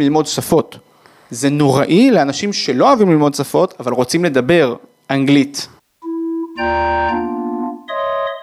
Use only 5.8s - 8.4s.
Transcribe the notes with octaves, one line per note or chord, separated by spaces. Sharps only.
E4
D#2 F4 D5 G5 A#5 G6
A#3 B3 D4 F4
C#5 D#5 E5 C6 D#6